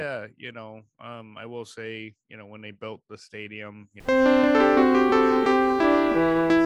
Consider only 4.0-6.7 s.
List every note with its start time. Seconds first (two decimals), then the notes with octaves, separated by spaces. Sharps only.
4.08 C4 C5
4.26 D4
4.43 D4
4.55 A4
4.60 G4
4.77 C4 F#4
4.95 G4
5.12 C4 A4
5.46 C4 G4
5.80 D4 E4
6.15 E3
6.50 E4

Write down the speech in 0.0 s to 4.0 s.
yeah, you know, um, I will say, you know, when they built the stadium, you